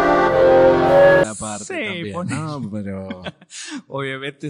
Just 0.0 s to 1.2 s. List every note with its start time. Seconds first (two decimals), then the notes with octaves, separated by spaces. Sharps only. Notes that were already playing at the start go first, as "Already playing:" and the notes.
Already playing: C#3 F3 A3 D4 G4
0.27 F2 C3 D#3 C5
0.86 C#5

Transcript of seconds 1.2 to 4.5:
aparte sí, también, ¿no? Pero... Obviamente